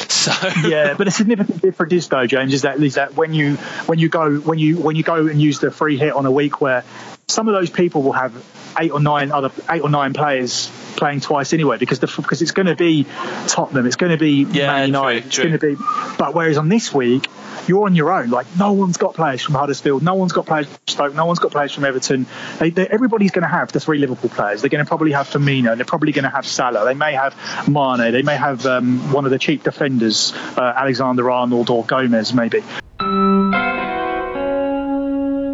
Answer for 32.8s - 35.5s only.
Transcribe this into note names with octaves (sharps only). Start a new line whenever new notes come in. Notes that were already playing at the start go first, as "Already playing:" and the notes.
G3 E6
B3 C5 F5
E4 F#4 B4 C5
C#4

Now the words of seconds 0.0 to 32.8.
So yeah, but the significant difference is though, James, is that is that when you when you go when you when you go and use the free hit on a week where some of those people will have eight or nine other eight or nine players playing twice anyway because the because it's going to be Tottenham, it's going to be Yeah, Man true, United, it's going to be. But whereas on this week you're on your own. Like no one's got players from Huddersfield, no one's got players from Stoke, no one's got players from Everton. They, they, everybody's going to have the three Liverpool players. They're going to probably have Firmino. They're probably going to have Salah. They may have Mane. They may have um, one of the cheap defenders, uh, Alexander Arnold or Gomez, maybe.